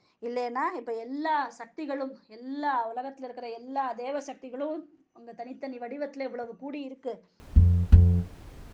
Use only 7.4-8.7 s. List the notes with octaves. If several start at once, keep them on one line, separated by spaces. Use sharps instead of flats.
F2
F2